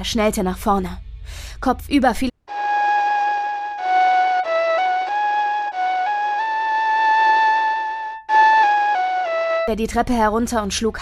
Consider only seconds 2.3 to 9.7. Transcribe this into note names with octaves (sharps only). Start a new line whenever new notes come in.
G#5
F#5
E5
F#5
G#5
F#5
G#5
A5
A5
G#5
F#5
E5